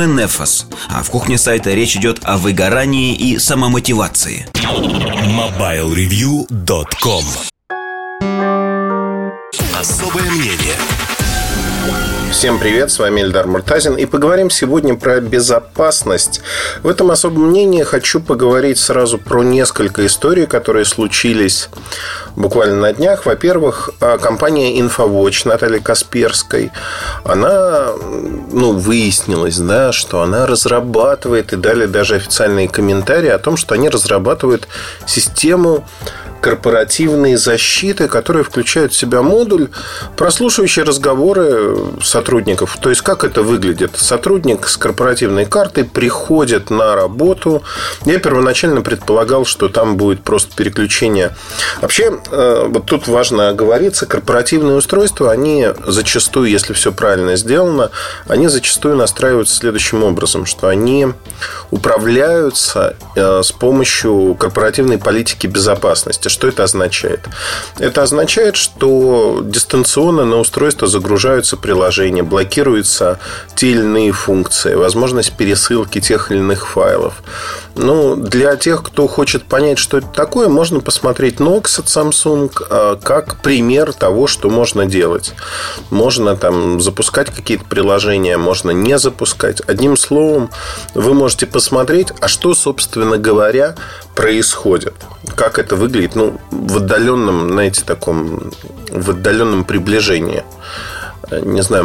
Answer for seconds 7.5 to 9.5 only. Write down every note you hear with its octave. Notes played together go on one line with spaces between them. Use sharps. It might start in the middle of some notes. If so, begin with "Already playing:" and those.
F#4 G#5
G3 D4
G4 C5 D5
A#4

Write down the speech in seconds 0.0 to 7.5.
Nefos. А в кухне сайта речь идет о выгорании и самомотивации. MobileReview.com